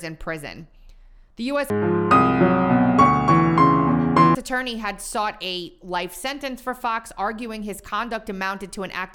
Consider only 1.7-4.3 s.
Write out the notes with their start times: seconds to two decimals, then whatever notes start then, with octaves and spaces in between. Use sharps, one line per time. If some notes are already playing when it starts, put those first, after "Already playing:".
Already playing: G#2 G#3
1.82 F3
2.11 C2 D#6
2.40 F#3
2.70 B2
2.98 D2 C#6
3.28 E3 C#6
3.58 C#3 C6
3.87 E2
4.16 E3 C6